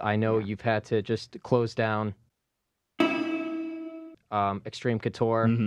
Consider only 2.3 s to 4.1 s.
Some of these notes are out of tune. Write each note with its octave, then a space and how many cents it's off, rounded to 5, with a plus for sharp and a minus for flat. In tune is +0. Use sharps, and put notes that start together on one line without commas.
E4 -25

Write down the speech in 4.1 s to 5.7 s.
um, Xtreme Couture.